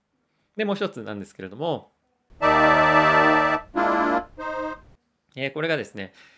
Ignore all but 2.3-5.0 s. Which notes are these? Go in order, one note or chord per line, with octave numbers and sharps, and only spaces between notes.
D#2 D#3 D#4 D5 E5 A5
G#3 A#3 D4 E4 F4
D#4 C5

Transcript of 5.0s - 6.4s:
えー、これがですね、